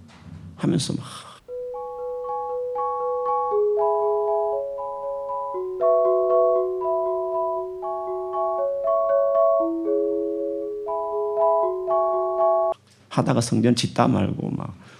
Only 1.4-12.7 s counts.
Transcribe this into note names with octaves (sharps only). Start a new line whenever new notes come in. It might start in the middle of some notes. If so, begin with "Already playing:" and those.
B4
G#5 C#6
B4
G#5 C#6
B4
G#5 C#6
B4
G#5 C#6
G#4
E5 G#5 B5
G#4
E5 G#5 B5
C#5
G#5 B5
C#5
G#5 B5
F#4
B4 E5 C#6
F#4
B4 E5 C#6
F#4
E5 B5
F#4
E5 B5
F#4
E5 G#5 C#6
F#4
E5 G#5 C#6
C#5
E5 C#6
C#5
E5 C#6
E4
G#4 C#5
E4
G#4 C#5
G#4
E5 G#5 B5
G#4
E5 G#5 B5
F#4
E5 G#5 C#6
F#4
E5 G#5 C#6